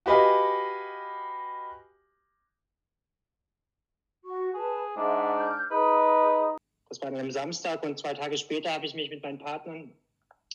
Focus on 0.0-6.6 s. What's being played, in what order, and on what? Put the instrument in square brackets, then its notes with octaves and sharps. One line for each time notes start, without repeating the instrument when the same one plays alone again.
[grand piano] F#4 G4 B4 D#5 F5 G#5
[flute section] F#4 C#6
[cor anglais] G#4 [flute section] B4 A5
[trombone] G#2 [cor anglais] D4 [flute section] E5 F#5
[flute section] F6 G6
[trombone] D#4 [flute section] G#4 D#6 [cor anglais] B4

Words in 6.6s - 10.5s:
das war am Samstag und zwei Tage später habe ich mich mit meinen Partnern